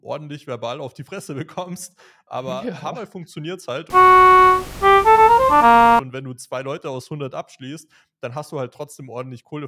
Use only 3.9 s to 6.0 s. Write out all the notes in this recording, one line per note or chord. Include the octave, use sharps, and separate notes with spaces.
F#4
G4
A4
A4
A#4
C5
D4
A#3